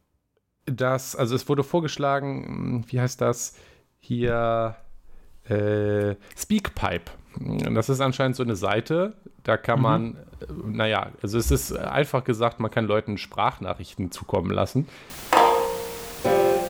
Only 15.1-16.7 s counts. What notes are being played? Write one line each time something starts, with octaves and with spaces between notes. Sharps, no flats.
F3 A#3
C3 F3 G3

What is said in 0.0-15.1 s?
dass, also es wurde vorgeschlagen, wie heißt das hier, äh, Speakpipe. Das ist anscheinend so eine Seite, da kann Mhm. man, äh, naja, also es ist einfach gesagt, man kann Leuten Sprachnachrichten zukommen lassen.